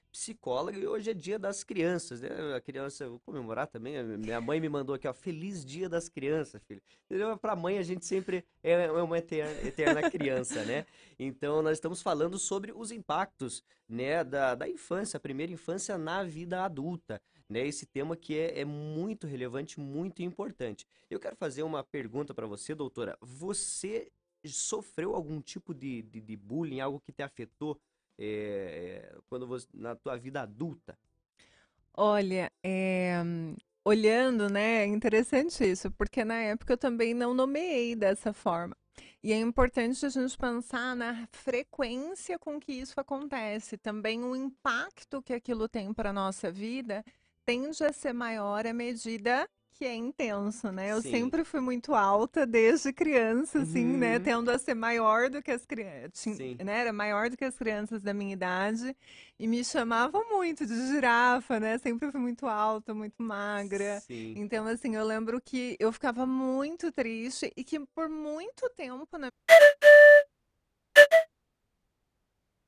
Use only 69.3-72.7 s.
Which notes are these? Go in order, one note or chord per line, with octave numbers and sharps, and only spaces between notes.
E5
D5
D5
D5
E5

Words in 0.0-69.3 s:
psicóloga e hoje é dia das crianças, né? A criança, vou comemorar também. Minha mãe me mandou aqui, ó, feliz dia das crianças, filho. Para mãe a gente sempre é, é uma eterna, eterna criança, né? Então nós estamos falando sobre os impactos, né, da, da infância, a primeira infância na vida adulta, né? Esse tema que é, é muito relevante, muito importante. Eu quero fazer uma pergunta para você, doutora. Você sofreu algum tipo de, de, de bullying, algo que te afetou é, quando você, na tua vida adulta? Olha, é, olhando, né, é interessante isso, porque na época eu também não nomeei dessa forma. E é importante a gente pensar na frequência com que isso acontece, também o impacto que aquilo tem para a nossa vida tende a ser maior à medida que é intenso, né? Eu Sim. sempre fui muito alta desde criança, assim, né? uhum. né? Tendo a ser maior do que as crianças, né? Era maior do que as crianças da minha idade e me chamavam muito de girafa, né? Sempre fui muito alta, muito magra. Sim. Então, assim, eu lembro que eu ficava muito triste e que por muito tempo na